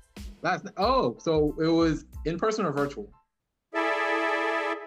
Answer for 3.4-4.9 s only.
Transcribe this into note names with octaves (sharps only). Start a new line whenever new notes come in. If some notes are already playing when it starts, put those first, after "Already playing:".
E4 G#4 A4 D5 E5